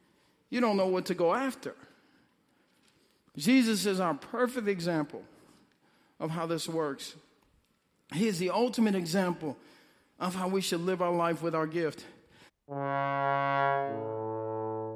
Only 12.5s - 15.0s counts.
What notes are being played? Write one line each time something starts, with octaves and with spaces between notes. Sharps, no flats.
C#3
A2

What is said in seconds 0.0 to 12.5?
you don't know what to go after. Jesus is our perfect example of how this works. He is the ultimate example of how we should live our life with our gift.